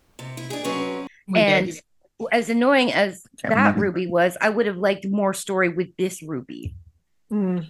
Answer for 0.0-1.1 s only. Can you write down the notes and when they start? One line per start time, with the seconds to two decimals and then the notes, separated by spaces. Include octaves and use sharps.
0.19 C3
0.37 E4
0.50 D4 G#4
0.64 F#3 C4 C#4 B4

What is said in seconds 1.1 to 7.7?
We and did. as annoying as Can't that remember. Ruby was, I would have liked more story with this Ruby. Mm.